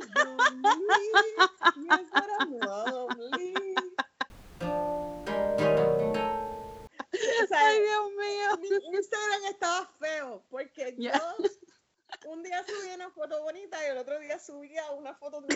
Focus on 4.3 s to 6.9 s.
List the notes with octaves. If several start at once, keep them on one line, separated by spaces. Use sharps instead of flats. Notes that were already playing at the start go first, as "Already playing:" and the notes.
F3 D4
G3 G#3 A#4 G5
D#3 G3 G#3 F4 C#5 D#5
B2 F#3
A3
A4 G5 G#5 A#5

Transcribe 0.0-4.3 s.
lonely. Yes, but I'm lonely.